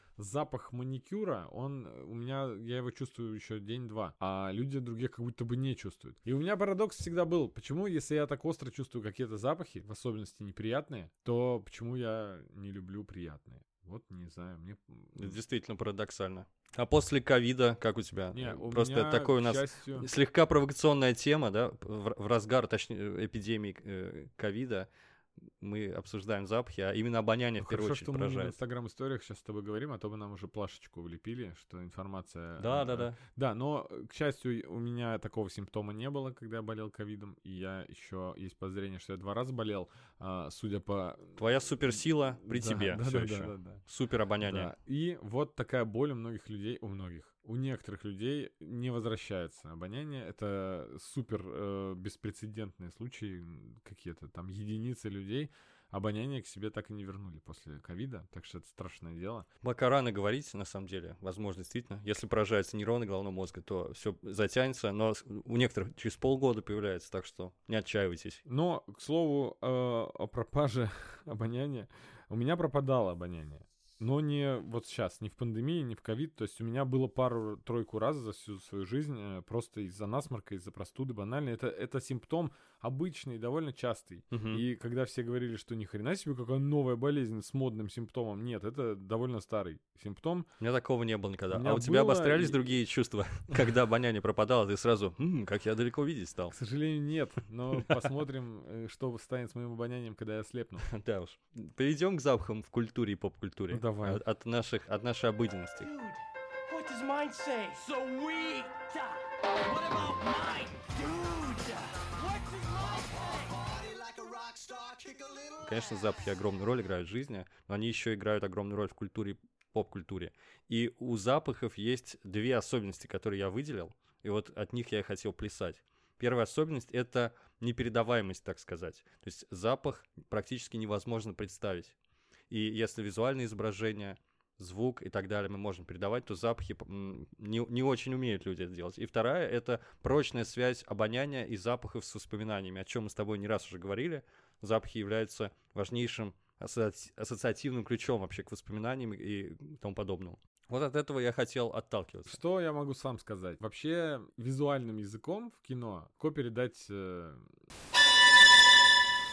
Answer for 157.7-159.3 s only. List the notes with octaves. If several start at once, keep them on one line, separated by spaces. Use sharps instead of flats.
B5 A6